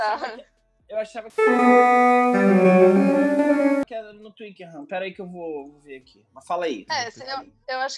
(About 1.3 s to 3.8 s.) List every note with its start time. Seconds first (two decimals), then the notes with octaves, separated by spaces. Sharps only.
1.39 A4
1.48 B3
1.59 B3
2.33 G3
2.49 F#3
2.65 F#3
2.81 G3
2.97 C#4
3.13 D4
3.39 D4
3.50 C#4
3.60 C#4